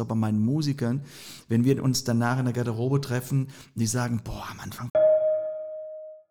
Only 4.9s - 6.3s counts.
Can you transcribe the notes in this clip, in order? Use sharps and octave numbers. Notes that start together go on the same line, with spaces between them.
D#5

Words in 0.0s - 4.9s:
auch bei meinen Musikern. Wenn wir uns danach in der Garderobe treffen, die sagen, boah, am Anfang